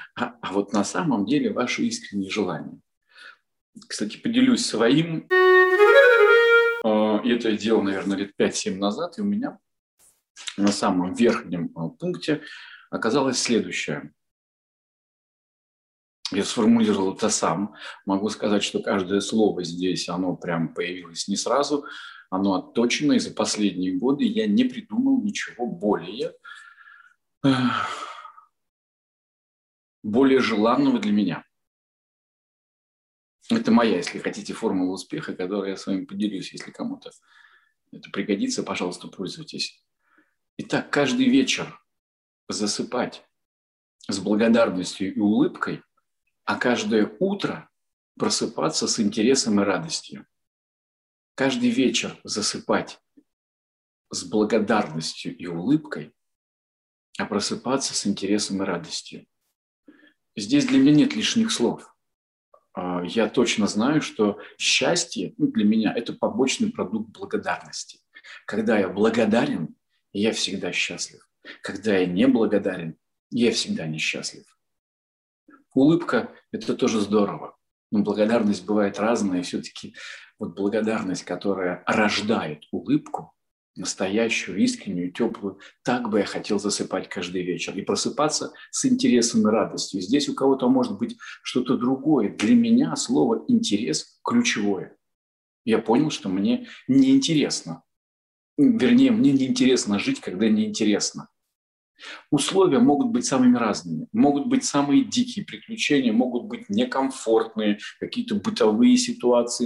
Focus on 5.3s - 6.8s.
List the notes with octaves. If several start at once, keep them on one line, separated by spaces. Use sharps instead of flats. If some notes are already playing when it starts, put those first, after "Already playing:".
Already playing: F#4
F#4
G#4
A#4
C#5
B4
A#4
G#4
A#4